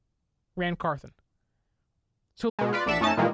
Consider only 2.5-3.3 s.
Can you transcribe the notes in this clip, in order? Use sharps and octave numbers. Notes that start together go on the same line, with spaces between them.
B2 G#3
F4 B4 D5
A#1 D4 D5 E5 F#5 E7
F2 A3 C#4 D#4 A5
A#2 D#3 E3 G3 G#3 A#3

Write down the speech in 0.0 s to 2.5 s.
Ran Carthon. So